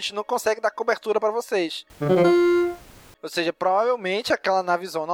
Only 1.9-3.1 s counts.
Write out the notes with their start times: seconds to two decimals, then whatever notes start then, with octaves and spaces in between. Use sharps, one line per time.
2.01 D3
2.09 F#3
2.17 F3
2.24 F4